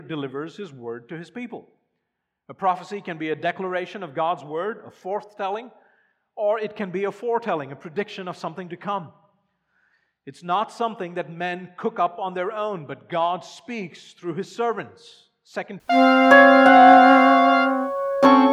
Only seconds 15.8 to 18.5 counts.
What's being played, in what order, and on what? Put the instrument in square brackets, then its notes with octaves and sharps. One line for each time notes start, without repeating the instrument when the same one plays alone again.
[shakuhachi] C4 [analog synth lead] F5
[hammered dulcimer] C#5
F#5
[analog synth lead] C4 [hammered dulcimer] C#4 A4 C#6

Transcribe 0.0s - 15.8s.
delivers his word to his people. A prophecy can be a declaration of God's word, a forthtelling, or it can be a foretelling, a prediction of something to come. It's not something that men cook up on their own, but God speaks through his servants. 2